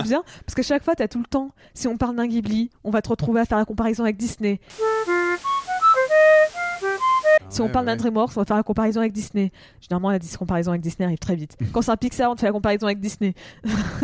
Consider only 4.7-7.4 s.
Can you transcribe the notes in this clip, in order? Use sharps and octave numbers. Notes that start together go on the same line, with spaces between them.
A4
F4
C#6
F#5
E6
C5
D#5
F5
G4
C6
D#5